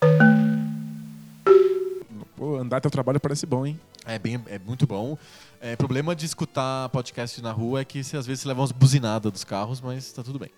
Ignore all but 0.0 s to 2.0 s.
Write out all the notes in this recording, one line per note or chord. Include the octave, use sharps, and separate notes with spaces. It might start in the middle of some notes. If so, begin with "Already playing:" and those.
D#3 B4
A3
F#4 G4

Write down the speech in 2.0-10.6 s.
Pô, andar teu trabalho parece bom, hein? É, bem, é muito bom. É, problema de escutar podcast na rua é que você, às vezes você leva umas buzinadas dos carros, mas tá tudo bem.